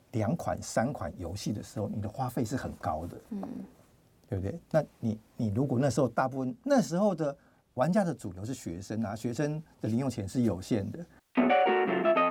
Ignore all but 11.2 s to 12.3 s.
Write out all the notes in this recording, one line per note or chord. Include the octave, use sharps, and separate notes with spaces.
A#2 C#3 F#3 A3 B3
C#5 D5 F#5
A3 F#4 A#4
C#3 F#3 A3 F4
C#2 F4 E5
F2 A4 D#5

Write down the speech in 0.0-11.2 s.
两款、三款游戏的时候，你的花费是很高的，嗯，对不对？那你你如果那时候大部分那时候的玩家的主流是学生啊，学生的零用钱是有限的，